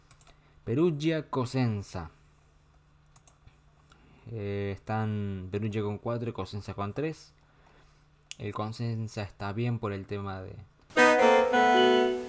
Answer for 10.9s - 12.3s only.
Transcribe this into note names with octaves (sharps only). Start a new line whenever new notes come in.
B3 D#4 B4 F#5 F#6
A#3 C4 A4
A3 B3 F#5
F#4 F#7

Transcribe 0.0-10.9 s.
Perugia Cosenza. Eh, están Perugia con 4 y Cosenza con 3. El Cosenza está bien por el tema de,